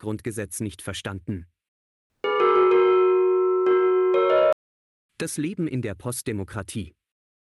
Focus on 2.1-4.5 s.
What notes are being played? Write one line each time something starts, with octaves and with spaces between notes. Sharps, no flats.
G#4 B4
F#4 A#4
F#4
F#4 A#4
F#4 A#4
A#4 C#5
B4 D#5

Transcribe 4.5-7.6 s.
Das Leben in der Postdemokratie.